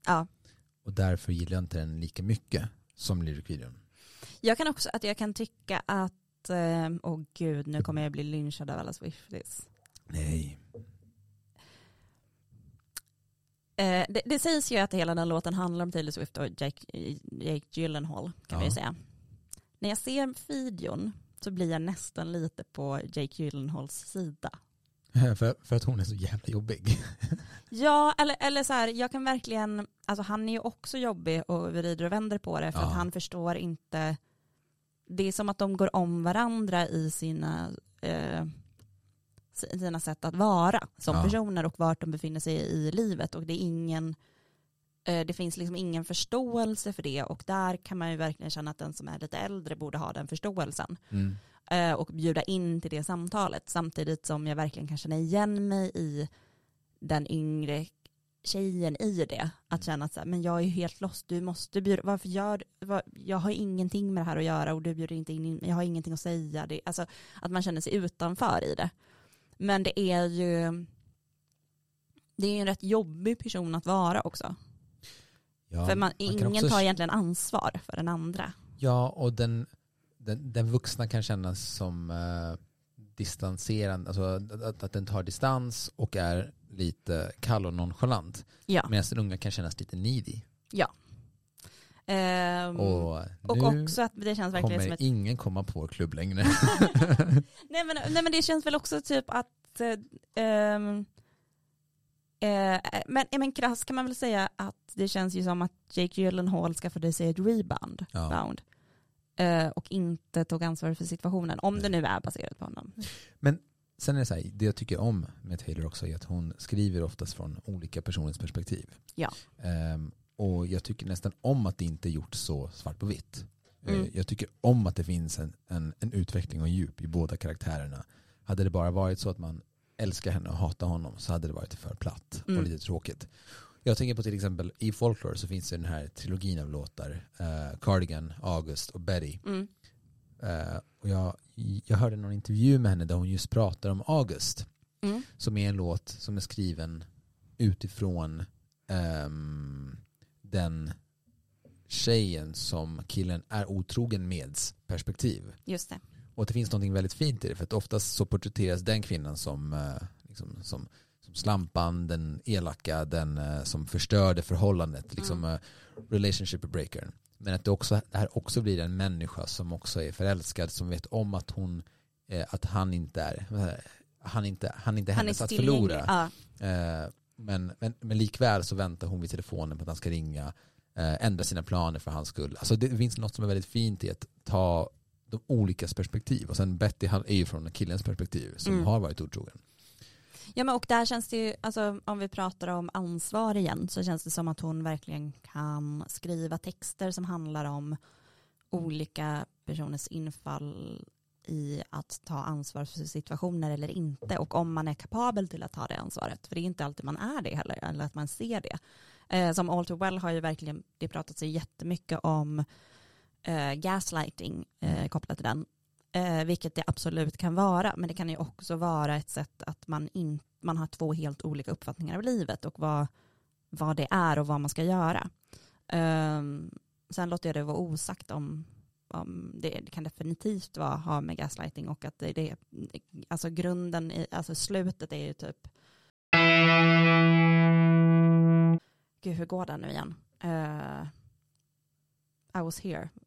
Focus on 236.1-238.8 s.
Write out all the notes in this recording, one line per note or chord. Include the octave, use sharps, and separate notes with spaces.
E3 E5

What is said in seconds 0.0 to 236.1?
ja. Och därför gillar jag inte den lika mycket som Lyric-videon. Jag kan också, att jag kan tycka att, eh, åh gud, nu kommer jag bli lynchad av alla Swifties. Nej. Eh, det, det sägs ju att hela den låten handlar om Taylor Swift och Jake, Jake Gyllenhaal kan Ja. vi säga. När jag ser videon så blir jag nästan lite på Jake Gyllenhaals sida. för, för att hon är så jävla jobbig. Ja, eller, eller så här, jag kan verkligen, alltså han är ju också jobbig och vrider och vänder på det för Ja. att han förstår inte, det är som att de går om varandra i sina, eh, sina sätt att vara som Ja. personer och vart de befinner sig i livet och det är ingen, det finns liksom ingen förståelse för det och där kan man ju verkligen känna att den som är lite äldre borde ha den förståelsen Mm. eh, och bjuda in till det samtalet samtidigt som jag verkligen kan känna igen mig i den yngre tjejen i det. Att känna att så här, men jag är ju helt lost, du måste bjuda, varför gör var, jag har ingenting med det här att göra och du bjuder inte in, jag har ingenting att säga. Det, alltså att man känner sig utanför i det. Men det är ju, det är ju en rätt jobbig person att vara också. Ja, för man, ingen också- tar egentligen ansvar för den andra. Ja, och den, den, den vuxna kan kännas som eh, distanserande, alltså att, att, den tar distans och är lite kall och nonchalant. Ja, Medan den unga kan kännas lite needy. ja. Ehm, Och, och också att det känns verkligen som ett ingen komma på klubb längre. Nej men, nej men det känns väl också typ att, eh, ehm, eh, men, eh, men krasst kan man väl säga att det känns ju som att Jake Gyllenhaal skaffade sig ett rebound Ja. bound, eh, och inte tog ansvar för situationen, om det nu är baserat på honom. Men sen är det så här, det jag tycker om med Taylor också är att hon skriver oftast från olika personers perspektiv. Ja. Ehm, och jag tycker nästan om att det inte är gjort så svart på vitt. Eh, Mm. Jag tycker om att det finns en, en, en utveckling och djup i båda karaktärerna. Hade det bara varit så att man älskar henne och hatar honom så hade det varit för platt Mm. och lite tråkigt. Jag tänker på till exempel i Folklore så finns det den här trilogin av låtar. eh, Cardigan, August och Betty. Mm. Eh, och jag, jag hörde någon intervju med henne där hon just pratar om August. Mm. Som är en låt som är skriven utifrån ehm, den tjejen som killen är otrogen meds perspektiv. Just det. Och det finns något väldigt fint i det för att oftast så porträtteras den kvinnan som, eh, liksom, som, som slampan, den elaka, den eh, som förstörde förhållandet, liksom eh, relationship breakern. Men att det, också, det här också blir en människa som också är förälskad, som vet om att hon, att han inte är, han inte, han inte är Han är hennes att förlora. Ja. Men, men, men likväl så väntar hon vid telefonen på att han ska ringa, ändra sina planer för hans skull. Alltså det finns något som är väldigt fint i att ta de olikas perspektiv. Och sen Betty är ju från killens perspektiv som Mm. har varit otrogen. Ja men och där känns det ju, alltså om vi pratar om ansvar igen så känns det som att hon verkligen kan skriva texter som handlar om olika personers infall i att ta ansvar för situationer eller inte och om man är kapabel till att ta det ansvaret. För det är inte alltid man är det heller, eller att man ser det. Eh, som All Too Well har ju verkligen, det pratat sig jättemycket om eh, gaslighting eh, kopplat till den. Eh, vilket det absolut kan vara, men det kan ju också vara ett sätt att man, in, man har två helt olika uppfattningar av livet och vad, vad det är och vad man ska göra. Eh, sen låter jag det vara osagt om, om det, det kan definitivt vara, ha med gaslighting och att det, det alltså grunden, i, alltså slutet är ju typ,